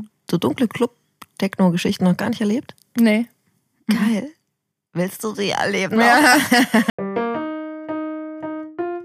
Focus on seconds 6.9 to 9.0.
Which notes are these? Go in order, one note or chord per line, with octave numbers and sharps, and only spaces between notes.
G3
A#3
D#4
D#4
D#4
F4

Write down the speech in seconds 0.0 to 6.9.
so dunkle Club-Techno-Geschichten noch gar nicht erlebt? Nee. Geil. Willst du sie erleben? Ja.